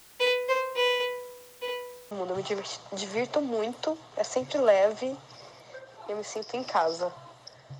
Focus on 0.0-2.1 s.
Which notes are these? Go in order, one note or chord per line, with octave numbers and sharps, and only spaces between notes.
B4
C5
B4
B4